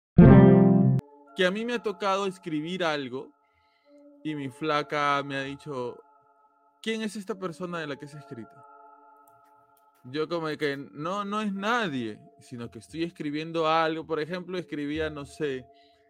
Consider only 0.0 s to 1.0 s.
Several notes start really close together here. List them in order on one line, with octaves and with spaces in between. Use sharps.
F3 A3 C3 G3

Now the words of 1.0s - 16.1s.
Que a mí me ha tocado escribir algo y mi flaca me ha dicho, ¿quién es esta persona de la que se ha escrito? Yo como que no, no es nadie, sino que estoy escribiendo algo. Por ejemplo, escribía, no sé,